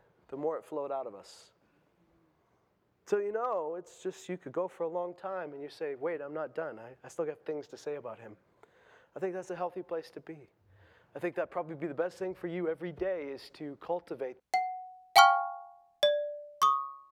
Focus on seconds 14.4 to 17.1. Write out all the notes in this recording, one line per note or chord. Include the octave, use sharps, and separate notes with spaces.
F#5
F5 G5 G#5 C#6 F6
D5
C#6 D#6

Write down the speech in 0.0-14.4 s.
the more it flowed out of us. So, you know, it's just you could go for a long time and you say, Wait, I'm not done. I, I still got things to say about him. I think that's a healthy place to be. I think that probably be the best thing for you every day is to cultivate